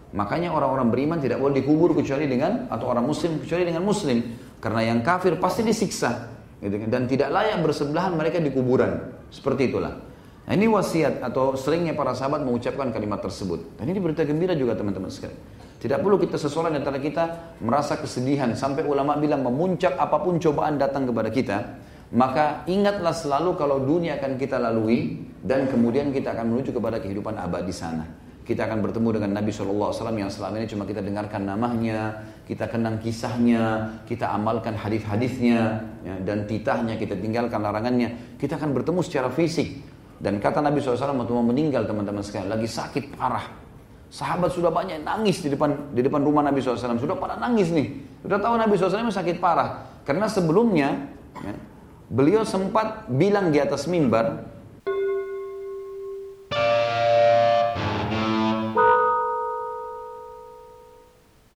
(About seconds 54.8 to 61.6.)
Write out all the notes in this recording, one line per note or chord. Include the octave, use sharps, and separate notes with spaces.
G4
D5 F5
F2 G#2
A2
A4 B4 A#5 B5 D#6 F#6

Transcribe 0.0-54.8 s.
Makanya orang-orang beriman tidak boleh dikubur kecuali dengan atau orang muslim kecuali dengan muslim. Karena yang kafir pasti disiksa. Gitu kan. Dan tidak layak bersebelahan mereka di kuburan. Seperti itulah. Nah ini wasiat atau seringnya para sahabat mengucapkan kalimat tersebut. Dan ini berita gembira juga teman-teman sekalian. Tidak perlu kita seseorang antara kita merasa kesedihan sampai ulama bilang memuncak apa pun cobaan datang kepada kita, maka ingatlah selalu kalau dunia akan kita lalui dan kemudian kita akan menuju kepada kehidupan abadi sana. Kita akan bertemu dengan Nabi SAW yang selama ini cuma kita dengarkan namanya, kita kenang kisahnya, kita amalkan hadis-hadisnya, ya, dan titahnya, kita tinggalkan larangannya. Kita akan bertemu secara fisik. Dan kata Nabi SAW waktu mau meninggal teman-teman sekalian, lagi sakit parah. Sahabat sudah banyak nangis di depan di depan rumah Nabi SAW. Sudah pada nangis nih. Sudah tahu Nabi SAW sakit parah. Karena sebelumnya ya, beliau sempat bilang di atas mimbar,